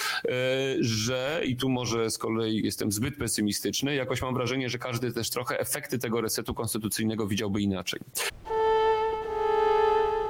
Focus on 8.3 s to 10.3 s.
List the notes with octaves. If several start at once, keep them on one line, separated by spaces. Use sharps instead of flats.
A4
G#4 A4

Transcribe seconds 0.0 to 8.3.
e, że i tu może z kolei jestem zbyt pesymistyczny, jakoś mam wrażenie, że każdy też trochę efekty tego resetu konstytucyjnego widziałby inaczej.